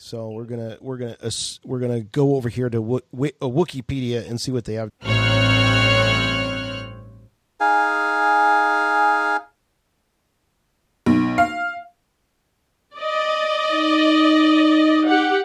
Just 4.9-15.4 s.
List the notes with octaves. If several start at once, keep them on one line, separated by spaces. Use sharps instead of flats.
A1 G2 C4 C#5 F6 F#6
D#4 G#4 F5 G#5
B1
F5
D5 D#5
D#4
G4 F#5